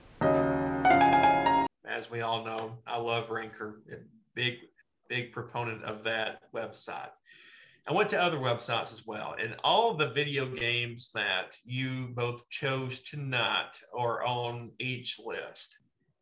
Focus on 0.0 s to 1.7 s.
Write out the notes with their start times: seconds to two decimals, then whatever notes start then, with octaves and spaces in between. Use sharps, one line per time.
0.21 D#2 C#3 F#3 D#5
0.85 F#5
0.90 F#2 C#3 F3 F5
1.01 G#5
1.13 G#5
1.23 G#5
1.46 A#5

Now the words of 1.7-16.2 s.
As we all know, I love Ranker. Big, big proponent of that website. I went to other websites as well, and all the video games that you both chose tonight are on each list